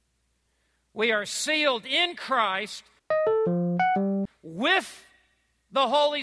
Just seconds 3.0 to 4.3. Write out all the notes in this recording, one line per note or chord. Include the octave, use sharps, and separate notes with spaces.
D#5
A4
F3
F#5
G3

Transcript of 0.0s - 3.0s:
We are sealed in Christ